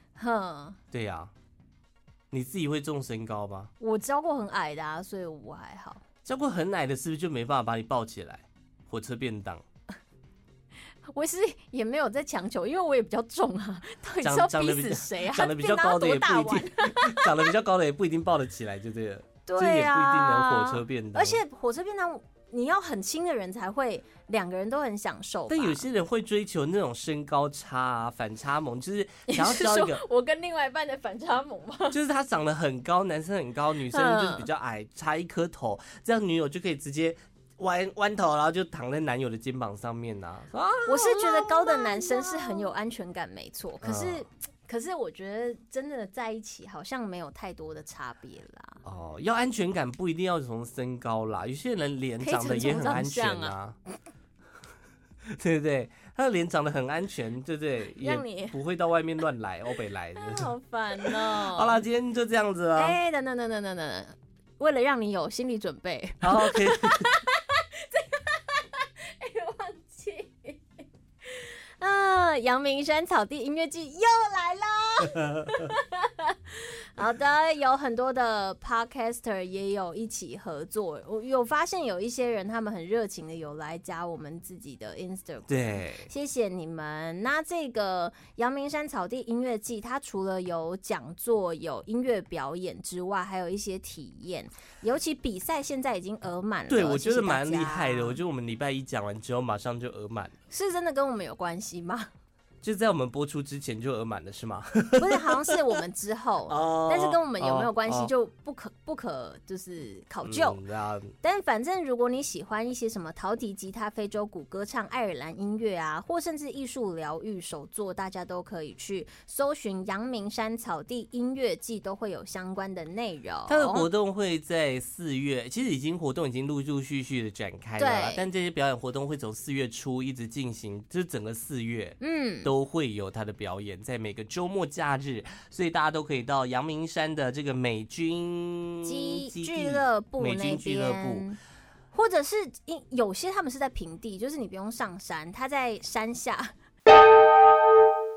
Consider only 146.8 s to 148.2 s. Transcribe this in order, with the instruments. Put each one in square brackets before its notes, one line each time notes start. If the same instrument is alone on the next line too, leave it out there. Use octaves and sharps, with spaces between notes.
[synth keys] A4 D#5 G5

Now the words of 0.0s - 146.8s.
哼，对呀，你自己会重身高吗？我教过很矮的啊，所以我还好。教过很矮的，是不是就没办法把你抱起来？火车便当。我是也没有在强求，因为我也比较重啊。到底是要逼死谁啊？长得比较高的也不一定，长得比较高的也不一定抱得起来，就这个。对啊，不一定能火车便当。而且火车便当。你要很轻的人才会两个人都很享受，但有些人会追求那种身高差啊、反差萌，就是 想要交一个我跟另外一半的反差萌吗？就是他长得很高，男生很高，女生 就是比较矮，差一颗头，这样女友就可以直接弯弯头，然后就躺在男友的肩膀上面啊。我是觉得高的男生是很有安全感，没错，可是。可是我觉得真的在一起好像没有太多的差别啦。哦，要安全感不一定要从身高啦，有些人脸长得也很安全啊，对不对？他的脸长得很安全，对不对？让你 不会到外面乱来，欧北来的。好烦哦。好啦，今天就这样子啊。哎，等等等等等等，为了让你有心理准备，好，OK。啊！阳明山草地音乐季又来了。好的，有很多的 podcaster 也有一起合作。我有发现有一些人，他们很热情的有来加我们自己的 Instagram。对，谢谢你们。那这个阳明山草地音乐季，它除了有讲座、有音乐表演之外，还有一些体验。尤其比赛现在已经额满了。对，我觉得蛮厉害的。我觉得我们礼拜一讲完之后，马上就额满了。是真的跟我们有关系洗吗？就在我们播出之前就额满了是吗？不是，好像是我们之后，但是跟我们有没有关系就不可不可就是考究。但反正如果你喜欢一些什么陶笛、吉他、非洲鼓、歌唱、爱尔兰音乐啊，或甚至艺术疗愈手作，大家都可以去搜寻阳明山草地音乐季，都会有相关的内容。它的活动会在四月，其实已经活动已经陆陆续续的展开了，但这些表演活动会从四月初一直进行，就是整个四月，嗯。都会有他的表演，在每个周末假日，所以大家都可以到阳明山的这个美军基俱乐部美军俱乐部，或者是因有些他们是在平地，就是你不用上山，他在山下